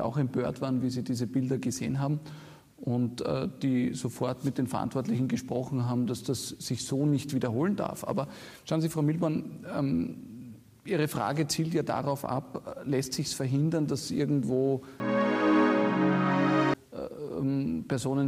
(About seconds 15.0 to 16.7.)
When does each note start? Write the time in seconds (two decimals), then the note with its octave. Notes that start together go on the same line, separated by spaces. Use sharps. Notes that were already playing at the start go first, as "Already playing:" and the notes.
Already playing: B2 G#3 D#4 C#5
15.22 C#5
15.64 C#3 F#3 D#4
16.05 D#5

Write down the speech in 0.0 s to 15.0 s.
auch empört waren, wie sie diese Bilder gesehen haben und äh, die sofort mit den Verantwortlichen gesprochen haben, dass das sich so nicht wiederholen darf. Aber schauen Sie, Frau Milborn, ähm, Ihre Frage zielt ja darauf ab, lässt sich es verhindern, dass irgendwo